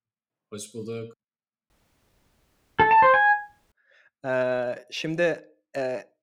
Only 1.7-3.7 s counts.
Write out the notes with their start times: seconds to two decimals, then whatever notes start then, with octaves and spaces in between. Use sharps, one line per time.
2.80 A4
2.91 A5
3.02 C5
3.14 G#5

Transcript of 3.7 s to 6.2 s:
E, şimdi e,